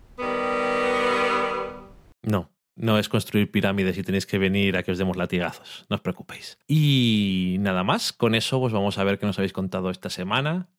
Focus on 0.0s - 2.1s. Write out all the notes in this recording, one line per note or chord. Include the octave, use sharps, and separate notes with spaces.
D#3 G3 B3